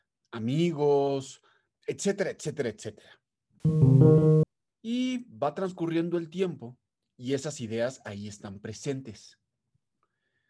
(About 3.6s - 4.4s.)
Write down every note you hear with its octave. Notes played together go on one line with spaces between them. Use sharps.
D#3
C3
D#3
D#3